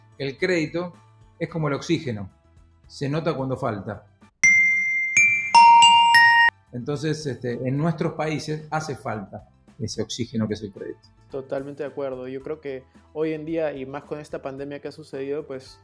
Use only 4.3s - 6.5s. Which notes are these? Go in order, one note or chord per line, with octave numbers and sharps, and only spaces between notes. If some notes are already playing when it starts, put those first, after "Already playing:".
C7
D7
A#5
F7
A#6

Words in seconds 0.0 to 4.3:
el crédito es como el oxígeno, se nota cuando falta.